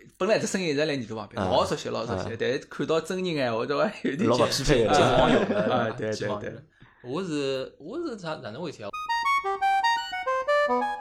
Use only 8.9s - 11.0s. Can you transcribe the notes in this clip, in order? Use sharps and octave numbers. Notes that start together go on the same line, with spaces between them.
D#6
A#5
C#6
G4
G5
A#5
F#6
F#5
C5
D5
B3
G#5